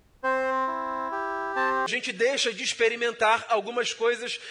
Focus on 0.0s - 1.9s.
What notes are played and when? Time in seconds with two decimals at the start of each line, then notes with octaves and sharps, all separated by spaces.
0.23 C4 C5
0.68 E4
1.12 G4
1.56 C4 A5